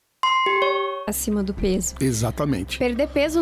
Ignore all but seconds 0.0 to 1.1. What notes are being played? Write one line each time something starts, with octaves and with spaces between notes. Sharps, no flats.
C6
G4
C#5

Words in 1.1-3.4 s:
acima do peso. Exatamente. Perder peso